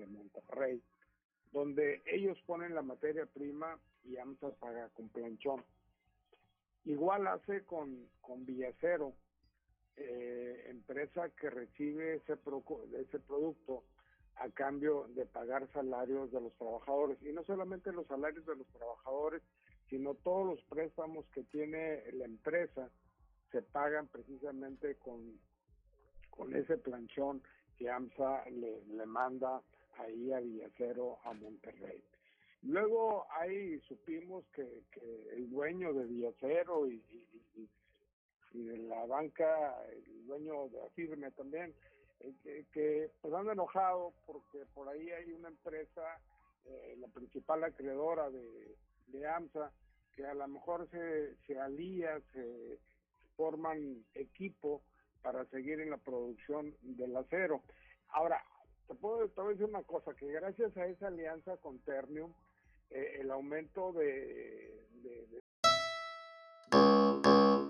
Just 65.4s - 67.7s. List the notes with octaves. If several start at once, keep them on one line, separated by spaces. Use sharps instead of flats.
E5
C#2
C#2